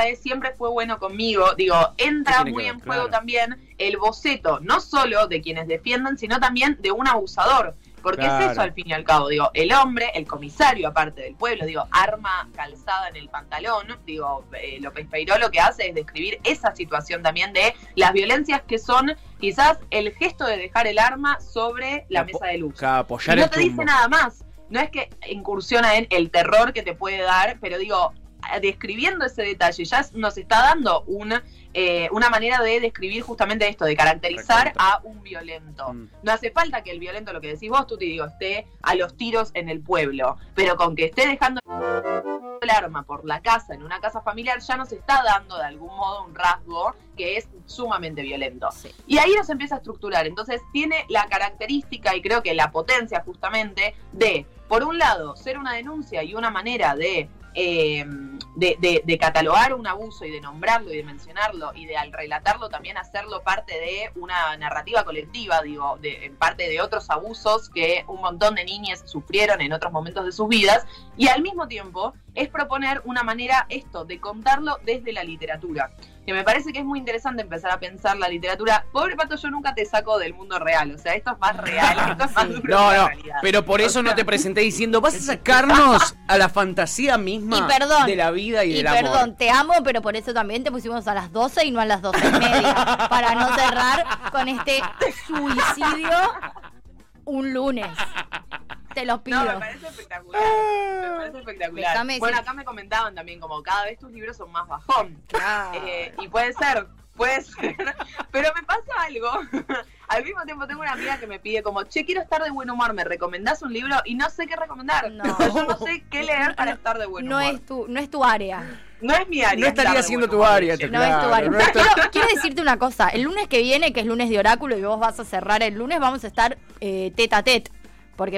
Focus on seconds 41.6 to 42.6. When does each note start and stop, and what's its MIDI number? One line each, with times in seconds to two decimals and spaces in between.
41.68 41.79 41
41.68 41.79 65
41.68 41.79 69
41.80 41.98 42
41.80 41.98 65
41.80 41.98 70
41.80 41.98 71
41.80 41.98 74
41.80 41.98 79
42.03 42.18 42
42.03 42.18 64
42.03 42.18 67
42.03 42.18 73
42.03 42.18 76
42.03 42.18 77
42.24 42.35 62
42.24 42.35 67
42.24 42.35 71
42.39 42.57 59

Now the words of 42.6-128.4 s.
el arma por la casa, en una casa familiar, ya nos está dando de algún modo un rasgo que es sumamente violento. Sí. Y ahí nos empieza a estructurar. Entonces tiene la característica y creo que la potencia justamente de, por un lado, ser una denuncia y una manera de, eh, de, de- de catalogar un abuso y de nombrarlo y de mencionarlo y de al relatarlo también hacerlo parte de una narrativa colectiva, digo, de, en parte de otros abusos que un montón de niñas sufrieron en otros momentos de sus vidas. Y al mismo tiempo es proponer una manera esto, de contarlo desde la literatura que me parece que es muy interesante empezar a pensar la literatura. Pobre Pato, yo nunca te saco del mundo real, o sea, esto es más real, esto es más Sí. duro No, no, realidad. pero por eso no te presenté diciendo, vas a sacarnos a la fantasía misma Y perdón. de la vida y, Y del amor. perdón, te amo, pero por eso también te pusimos a las 12 y no a las 12 y media. para no cerrar con este suicidio un lunes. Te lo pido. No, me parece espectacular. Me parece espectacular. Déjame bueno, decir- acá me comentaban también como cada vez tus libros son más bajón. Claro. Eh, y puede ser, puede ser. Pero me pasa algo. Al mismo tiempo tengo una amiga que me pide como, che, quiero estar de buen humor, ¿me recomendás un libro? Y no sé qué recomendar. No. Yo no sé qué leer para estar de buen No humor. es tu, no es tu área. No es mi área. No estaría siendo tu área, te- No es tu área. no Quiero, quiero decirte una cosa. El lunes que viene, que es lunes de oráculo y vos vas a cerrar el lunes, vamos a estar eh, tete a tete. Porque